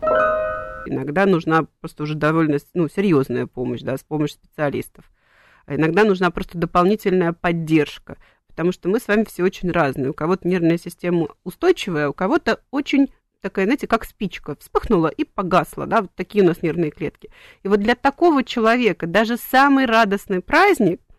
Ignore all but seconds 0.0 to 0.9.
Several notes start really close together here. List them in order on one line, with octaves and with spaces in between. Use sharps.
D#5 E6 C5 F#6 D#6